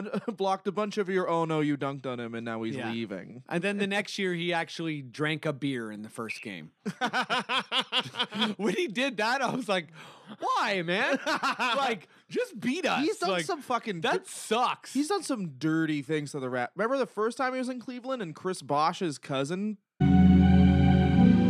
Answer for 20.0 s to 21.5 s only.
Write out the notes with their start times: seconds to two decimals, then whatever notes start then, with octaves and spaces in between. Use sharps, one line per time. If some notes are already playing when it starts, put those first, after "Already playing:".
Already playing: E2 C#3 F#3 F#5
20.37 G5
21.13 A2 F#3 B3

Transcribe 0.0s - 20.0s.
blocked a bunch of your. Oh no, you dunked on him, and now he's Yeah. leaving. And then the next year, he actually drank a beer in the first game. when he did that, I was like, "Why, man? like, just beat us." He's done Like, some fucking. That sucks. He's done some dirty things to the rap. Remember the first time he was in Cleveland and Chris Bosh's cousin